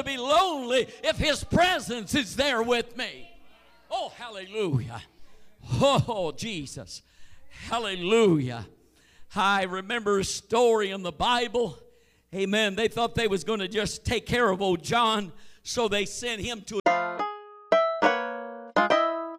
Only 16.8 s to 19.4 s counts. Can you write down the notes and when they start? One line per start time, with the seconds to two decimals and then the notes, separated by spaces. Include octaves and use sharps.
16.86 F3 A3 F5 B5
17.19 G#4
17.72 E5 G5
18.02 A#3 B4 C#5 D#5 F#5
18.76 G#3 F4
18.90 E4 D#5 E5 G5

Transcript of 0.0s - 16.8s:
to be lonely if His presence is there with me. Oh, hallelujah. Oh, Jesus. Hallelujah. I remember a story in the Bible. Amen. They thought they was going to just take care of old John, so they sent him to